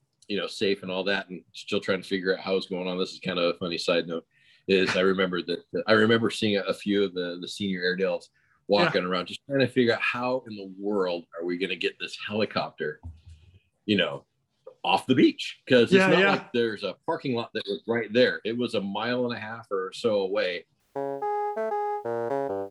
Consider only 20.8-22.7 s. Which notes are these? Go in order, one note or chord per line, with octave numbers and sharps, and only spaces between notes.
C#3
G#4
A3
G#4
A#2
C#3
G2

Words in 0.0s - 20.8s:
you know safe and all that, and still trying to figure out how it's going on. This is kind of a funny side note. Is I remember that I remember seeing a, a few of the the senior Airedales walking around, just trying to figure out how in the world are we going to get this helicopter, you know, off the beach because it's Yeah, not yeah. like there's a parking lot that was right there. It was a mile and a half or so away